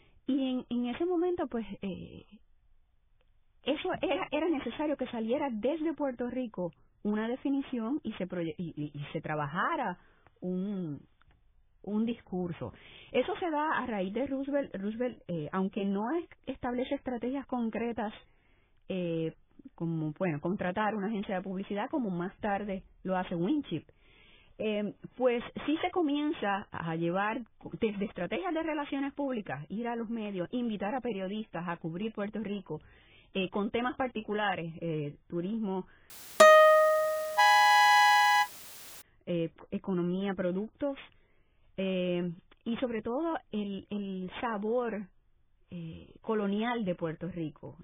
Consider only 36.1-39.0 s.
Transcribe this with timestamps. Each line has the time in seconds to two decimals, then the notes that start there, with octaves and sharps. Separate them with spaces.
36.40 D#5
37.38 G#5 B5